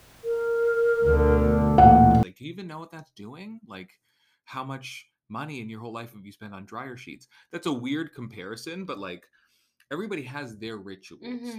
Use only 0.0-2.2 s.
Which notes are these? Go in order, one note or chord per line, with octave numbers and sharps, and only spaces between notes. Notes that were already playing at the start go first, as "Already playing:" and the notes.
A#4
D2 B2 D3
A1 D2 A#2 F#5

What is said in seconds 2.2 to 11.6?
Like, do you even know what that's doing? Like, how much money in your whole life if you spend on dryer sheets? That's a weird comparison, but like, everybody has their rituals, Mhm.